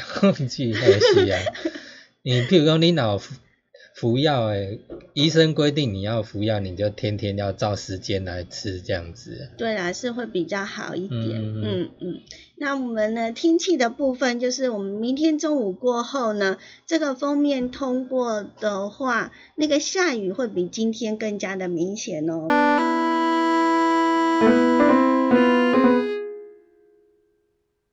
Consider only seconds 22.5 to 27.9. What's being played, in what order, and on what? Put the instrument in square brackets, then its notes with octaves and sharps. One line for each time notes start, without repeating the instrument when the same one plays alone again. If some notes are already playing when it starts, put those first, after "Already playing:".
Already playing: [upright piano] B3 [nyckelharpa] D4
[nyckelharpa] E4
[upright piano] A3
B3
D4
C4
[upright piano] B3 [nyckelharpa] F4
[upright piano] C4 [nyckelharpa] G#4
[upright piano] B3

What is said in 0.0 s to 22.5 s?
忘记也是啊。你譬如讲你若有服服药诶，医生规定你要服药，你就天天要照时间来吃这样子。对啦，是会比较好一点。嗯嗯。那我们呢，天气的部分就是我们明天中午过后呢，这个封面通过的话，那个下雨会比今天更加的明显哦。